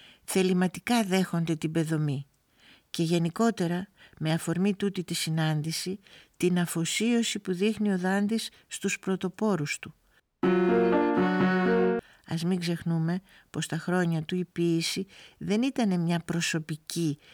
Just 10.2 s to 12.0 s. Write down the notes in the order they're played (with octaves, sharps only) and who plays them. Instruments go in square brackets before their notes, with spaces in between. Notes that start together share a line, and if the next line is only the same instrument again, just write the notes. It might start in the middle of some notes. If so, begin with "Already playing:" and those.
[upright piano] F#3 [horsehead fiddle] F4
[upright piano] A#3
D4
[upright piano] F#3 [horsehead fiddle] F#4
[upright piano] F#3
A#3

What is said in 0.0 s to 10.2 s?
Θεληματικά δέχονται την πεδομή και γενικότερα με αφορμή τούτη τη συνάντηση την αφοσίωση που δείχνει ο Δάντης στους πρωτοπόρους του.